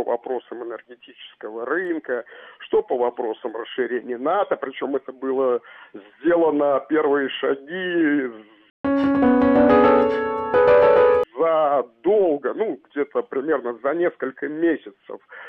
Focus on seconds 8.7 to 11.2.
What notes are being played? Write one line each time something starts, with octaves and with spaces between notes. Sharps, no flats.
C#4
C#4
C#4
B3
C#4
B3 D4
G#4 B4
A4 C#5
G#4 B4
B4 D5
A4 C#5
G#4 B4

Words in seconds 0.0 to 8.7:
вопросам энергетического рынка, что по вопросам расширения НАТО, причем это было сделано первые шаги